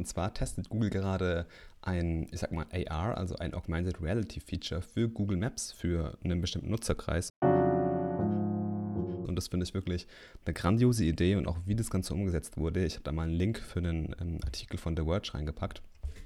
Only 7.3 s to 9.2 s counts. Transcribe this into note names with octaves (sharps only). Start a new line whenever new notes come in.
F2 C#3 F#3 D4 F#4
G#2 F3
F#2 F3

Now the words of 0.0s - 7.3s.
Und zwar testet Google gerade ein, ich sag mal, AR, also ein Augmented Reality Feature für Google Maps für einen bestimmten Nutzerkreis.